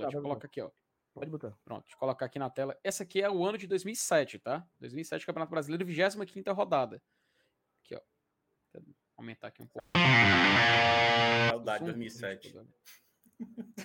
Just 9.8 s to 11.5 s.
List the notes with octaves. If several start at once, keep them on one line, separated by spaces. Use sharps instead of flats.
F3
C3
A#2
G2
F2
G2
A#2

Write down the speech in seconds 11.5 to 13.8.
Saudade de 2007.